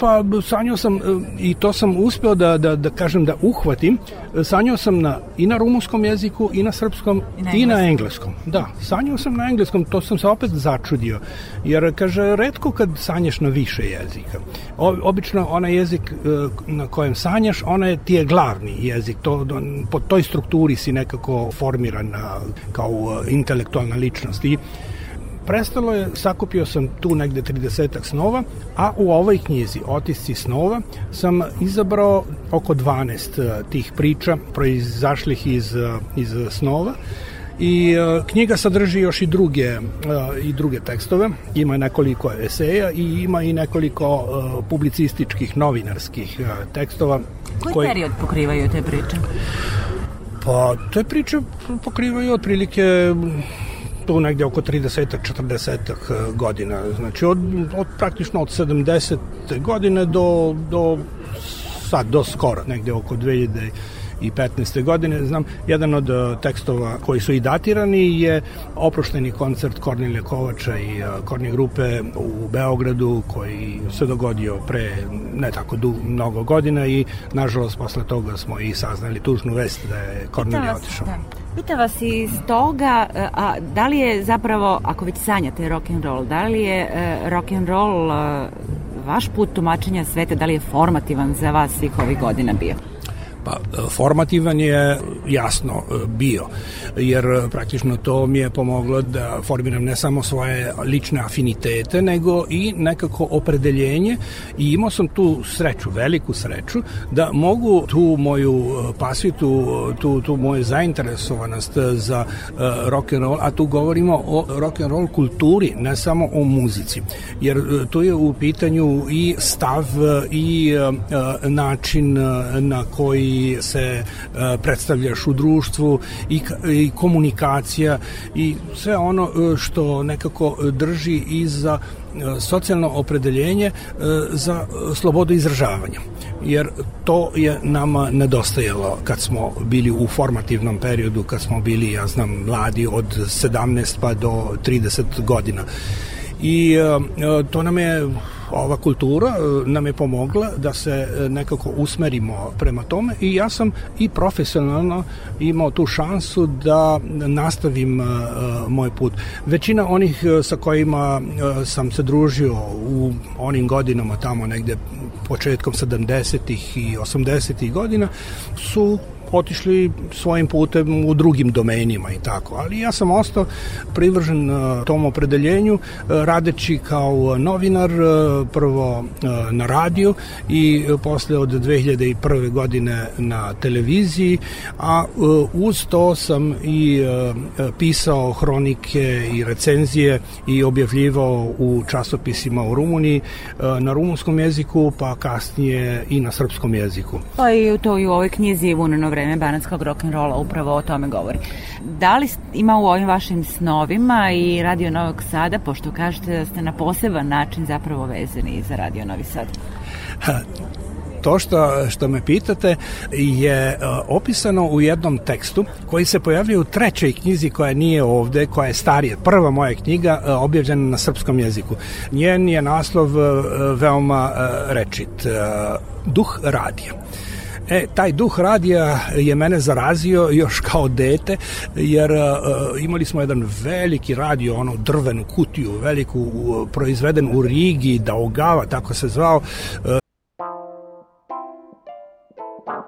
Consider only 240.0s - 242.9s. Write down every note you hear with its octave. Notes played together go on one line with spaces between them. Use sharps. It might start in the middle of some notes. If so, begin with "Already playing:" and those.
F3 E4
C4 E4 F4 C5 G5
D5 F5
E4 A4 B4 C5
B2 D3 F#3 G#3 A#3 C4